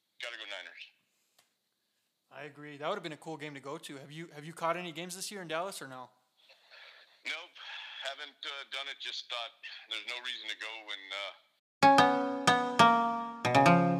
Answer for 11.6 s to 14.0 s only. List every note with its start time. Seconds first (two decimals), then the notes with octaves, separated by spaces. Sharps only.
11.83 C#4
11.98 B3
12.47 B3
12.79 A#3
13.45 B2
13.55 C#3
13.66 F3